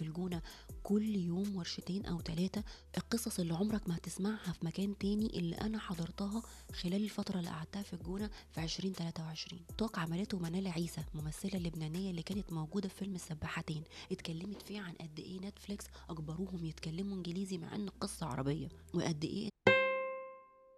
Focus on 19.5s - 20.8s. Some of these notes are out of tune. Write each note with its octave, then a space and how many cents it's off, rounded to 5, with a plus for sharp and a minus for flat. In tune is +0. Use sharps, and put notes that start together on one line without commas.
C5 +15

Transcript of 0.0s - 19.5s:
الجونة. كل يوم ورشتين أو ثلاثة القصص اللي عمرك ما هتسمعها في مكان تاني اللي أنا حضرتها خلال الفترة اللي قعدتها في الجونة في 2023 talk عملته منال عيسى ممثلة لبنانية اللي كانت موجودة في فيلم السباحتين. اتكلمت فيه عن قد إيه إيه نتفليكس أجبروهم يتكلموا إنجليزي مع إن القصة عربية. وقد إيه